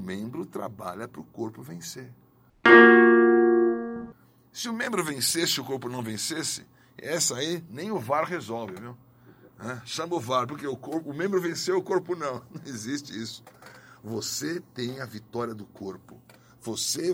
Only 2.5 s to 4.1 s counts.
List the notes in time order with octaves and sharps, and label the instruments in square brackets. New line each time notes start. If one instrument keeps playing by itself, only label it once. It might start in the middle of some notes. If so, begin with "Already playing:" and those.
[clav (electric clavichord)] A#3 [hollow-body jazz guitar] F4 F#4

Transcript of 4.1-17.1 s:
Se o membro vencesse e o corpo não vencesse, essa aí nem o VAR resolve, viu? É, chama o VAR, porque o, corpo, o membro venceu, o corpo não. Não existe isso. Você tem a vitória do corpo. Você